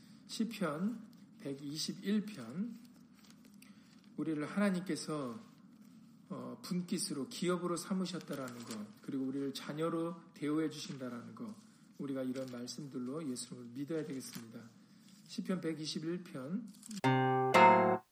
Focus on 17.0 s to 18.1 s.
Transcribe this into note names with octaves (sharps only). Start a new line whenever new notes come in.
C3
A2 F#3 A#3 F#4 C5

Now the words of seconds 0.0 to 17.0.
시편 121편 우리를 하나님께서 어, 분깃으로 기업으로 삼으셨다라는 것 그리고 우리를 자녀로 대우해 주신다라는 것 우리가 이런 말씀들로 예수를 믿어야 되겠습니다. 시편 121편